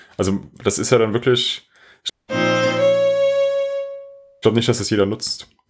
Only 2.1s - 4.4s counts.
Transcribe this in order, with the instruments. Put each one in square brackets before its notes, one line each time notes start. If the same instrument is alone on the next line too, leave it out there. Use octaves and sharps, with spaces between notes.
[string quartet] A#2 F3 C4 D#4 C5
C#5